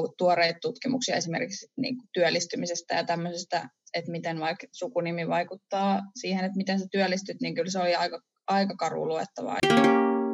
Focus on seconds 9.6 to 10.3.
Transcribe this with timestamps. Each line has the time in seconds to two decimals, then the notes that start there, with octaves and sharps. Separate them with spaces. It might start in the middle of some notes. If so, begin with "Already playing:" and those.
9.63 G4
9.70 A#3
9.77 C#4
9.84 G4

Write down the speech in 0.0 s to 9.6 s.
tuoreita tutkimuksia esimerkiksi niin kuin, työllistymisestä ja tämmöisestä, että miten vaikka sukunimi vaikuttaa siihen, että miten sä työllistyt, niin kyllä se oli aika, aika karu luettavaa.